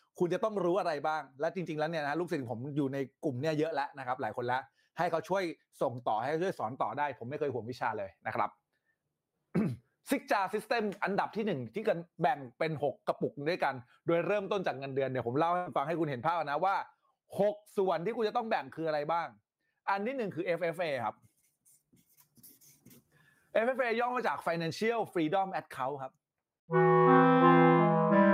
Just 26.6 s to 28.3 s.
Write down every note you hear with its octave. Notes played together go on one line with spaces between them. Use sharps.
E3 F#4
C4
E3 F4
G#3
G3 E4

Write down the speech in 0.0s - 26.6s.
คุณจะต้องรู้อะไรบ้าง และจริง ๆ แล้วเนี่ยนะลูกศิษย์ผมอยู่ในกลุ่มเนี่ยเยอะแล้วนะครับ หลายคนแล้วให้เขาช่วยส่งต่อให้ช่วยสอนต่อได้ ผมไม่เคยห่วงวิชาเลยนะครับ ซิกจาซิสเต็มอันดับที่หนึ่งที่กันแบ่งเป็น 6 กระปุกด้วยกัน โดยเริ่มต้นจากเงินเดือนเดี๋ยวผมเล่าให้ฟังให้คุณเห็นภาพนะว่า 6 ส่วนที่คุณจะต้องแบ่งคืออะไรบ้าง อันที่หนึ่งคือ FFA ครับ FFA ย่อมาจาก Financial Freedom Account ครับ